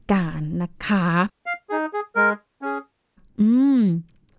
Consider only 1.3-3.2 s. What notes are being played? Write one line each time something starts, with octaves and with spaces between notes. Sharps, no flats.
F5
D#4 G#4
G#4
G#3 A#4
C#4 G#4